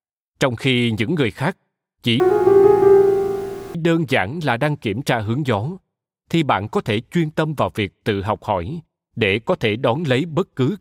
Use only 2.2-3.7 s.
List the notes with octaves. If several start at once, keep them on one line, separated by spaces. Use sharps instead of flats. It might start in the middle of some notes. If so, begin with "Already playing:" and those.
Already playing: F4 F#4
G#4
G4
G#4
G4